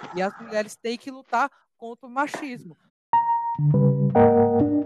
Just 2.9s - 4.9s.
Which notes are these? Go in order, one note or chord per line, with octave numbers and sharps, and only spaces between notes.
A#5
D3
C#3 G3 B4
G#2 A#3 A#4 D#5 F#5 G5
D4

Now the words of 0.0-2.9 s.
E as mulheres têm que lutar contra o machismo.